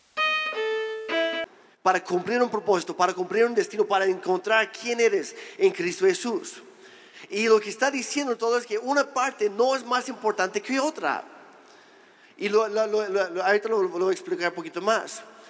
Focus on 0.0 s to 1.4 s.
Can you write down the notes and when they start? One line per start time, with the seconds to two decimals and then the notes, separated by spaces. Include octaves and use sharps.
0.17 D#5
0.54 A4
1.08 E4